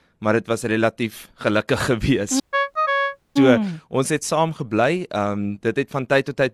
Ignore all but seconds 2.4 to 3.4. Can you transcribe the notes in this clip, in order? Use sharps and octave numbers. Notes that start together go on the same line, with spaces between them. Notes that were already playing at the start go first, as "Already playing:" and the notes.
C#5
D#5
C#5